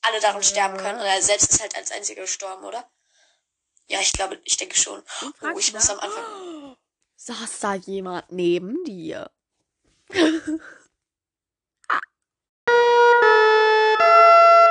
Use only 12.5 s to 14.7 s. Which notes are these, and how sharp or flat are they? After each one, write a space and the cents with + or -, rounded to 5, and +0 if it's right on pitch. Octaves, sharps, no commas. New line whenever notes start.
A#4 +45
A4 -25
E5 +45